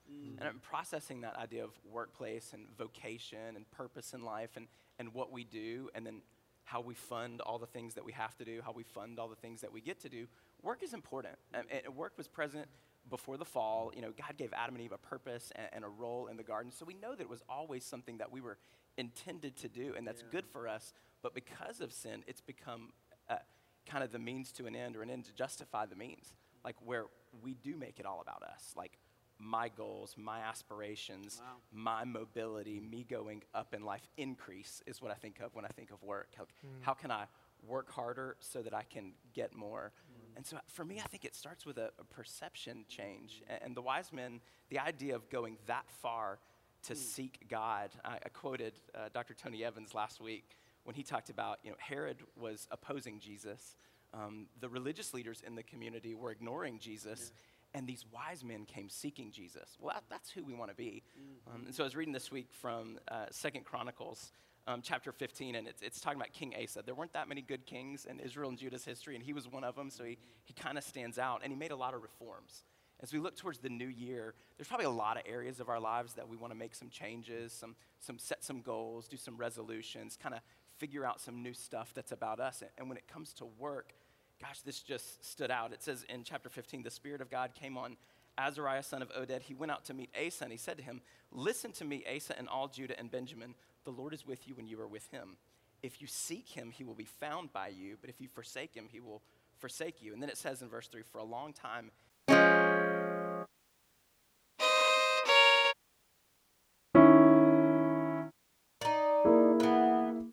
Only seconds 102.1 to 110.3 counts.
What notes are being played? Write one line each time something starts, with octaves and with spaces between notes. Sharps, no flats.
F3 G#3 C#4
C5 D#5
A#4 C#5
D#3 C#4 E4
D#4 D5
A#3 E4 G#4
E3 B3